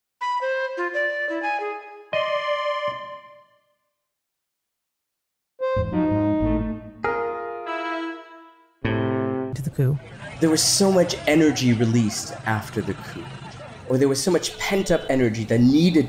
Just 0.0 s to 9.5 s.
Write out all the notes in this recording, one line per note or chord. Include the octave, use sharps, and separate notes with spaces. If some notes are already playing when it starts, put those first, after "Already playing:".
B5
C5
F4
D5
E4
G#5
G#4
D5 D#5 C6
C5
E2 G#2
F3 F#3 D#4
G#2
G#1 A2 A3
A3
F4 G#4 A#4
E4
A2 C3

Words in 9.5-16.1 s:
to the coup? There was so much energy released after the coup, or there was so much pent up energy that needed